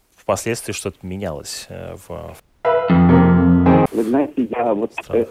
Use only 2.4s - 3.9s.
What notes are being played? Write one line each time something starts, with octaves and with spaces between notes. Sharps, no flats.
B4 E5 F5
F2
C3 A#3
D#3 C4 G#4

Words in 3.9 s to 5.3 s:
Вы знаете, я вот странах.